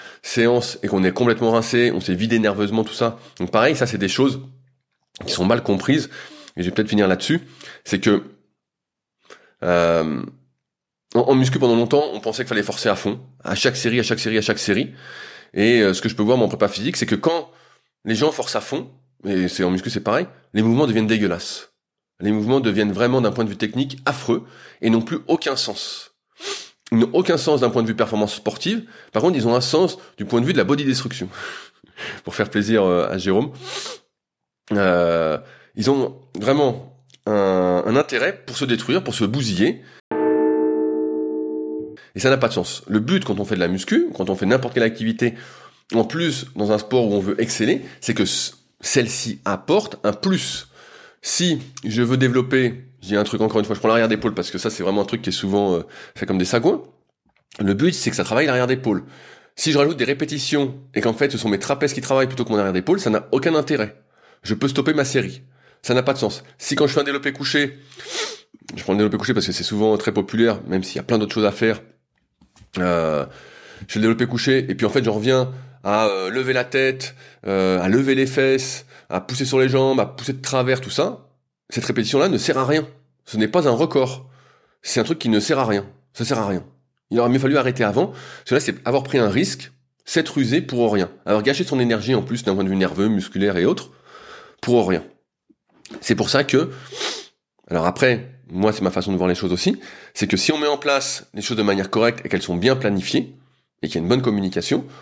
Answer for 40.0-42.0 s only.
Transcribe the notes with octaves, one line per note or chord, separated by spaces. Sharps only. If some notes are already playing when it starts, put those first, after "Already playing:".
A#3 D#4 F#4 A4 A5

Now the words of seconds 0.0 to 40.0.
séance et qu'on est complètement rincé, on s'est vidé nerveusement, tout ça. Donc pareil, ça c'est des choses qui sont mal comprises. Et je vais peut-être finir là-dessus. C'est que euh, en, muscu pendant longtemps, on pensait qu'il fallait forcer à fond, à chaque série, à chaque série, à chaque série. Et euh, ce que je peux voir mon prépa physique, c'est que quand les gens forcent à fond, et c'est en muscu c'est pareil, les mouvements deviennent dégueulasses. Les mouvements deviennent vraiment d'un point de vue technique affreux et n'ont plus aucun sens. Ils n'ont aucun sens d'un point de vue performance sportive. Par contre, ils ont un sens du point de vue de la body destruction. Pour faire plaisir euh, à Jérôme. Euh, ils ont vraiment un, un, intérêt pour se détruire, pour se bousiller,